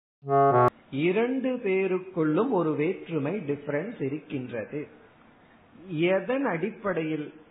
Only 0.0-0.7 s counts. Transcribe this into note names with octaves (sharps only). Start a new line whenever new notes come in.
C#3
B2